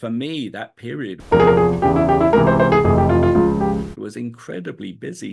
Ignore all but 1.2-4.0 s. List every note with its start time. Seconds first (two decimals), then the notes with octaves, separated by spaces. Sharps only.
1.31 E2 C3 F3 A#4
1.40 G#4
1.47 A#4
1.57 G#4
1.82 E2 C#3 E3 G4
1.96 E4
2.09 G4
2.21 E4
2.33 C#2 C3 E3 A#4
2.47 C5
2.60 C5
2.72 G#4
2.84 F1 F2 C3 E3 G#4
2.98 G4
3.09 F4
3.23 F4
3.35 C#2 C#3 F3 F4
3.61 G4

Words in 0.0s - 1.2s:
For me, that period